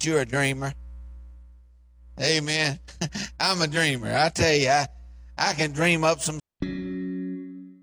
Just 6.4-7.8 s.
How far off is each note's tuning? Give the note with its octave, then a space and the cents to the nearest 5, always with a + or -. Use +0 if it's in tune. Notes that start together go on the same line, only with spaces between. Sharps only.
F#3 +0 C#4 +0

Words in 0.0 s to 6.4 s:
you're a dreamer? Amen. I'm a dreamer. I tell you, I, I can dream up some